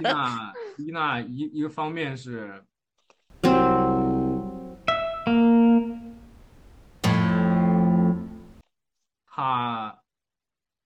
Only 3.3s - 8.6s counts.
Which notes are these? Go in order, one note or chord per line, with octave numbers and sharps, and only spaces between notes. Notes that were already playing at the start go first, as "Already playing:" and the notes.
C2 F#3 C4
E5
A#3
F2 A2 F3